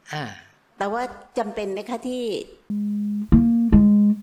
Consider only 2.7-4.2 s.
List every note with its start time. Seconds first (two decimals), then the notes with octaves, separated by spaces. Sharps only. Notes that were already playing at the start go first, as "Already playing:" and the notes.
Already playing: G#3
3.32 A#3
3.72 G#3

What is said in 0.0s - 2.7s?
อ่าแต่ว่าจำเป็นไหมคะที่